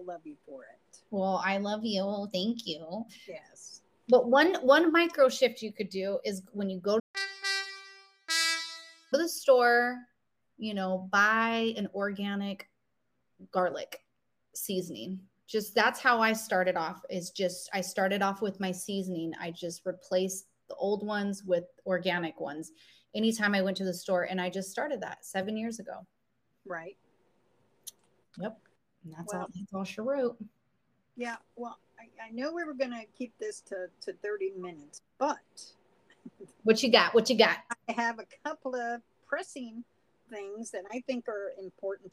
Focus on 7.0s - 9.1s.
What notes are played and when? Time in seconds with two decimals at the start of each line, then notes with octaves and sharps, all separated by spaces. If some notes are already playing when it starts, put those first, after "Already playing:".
7.15 G4
7.44 G4
8.29 E4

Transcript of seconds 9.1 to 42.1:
to the store, you know, buy an organic garlic seasoning. Just that's how I started off is just I started off with my seasoning. I just replaced the old ones with organic ones anytime I went to the store and I just started that 7 years ago. Right. Yep. And that's well, all that's all she wrote. Yeah, well, I, I know we were gonna keep this to, to 30 minutes, but what you got? What you got? I have a couple of pressing things that I think are important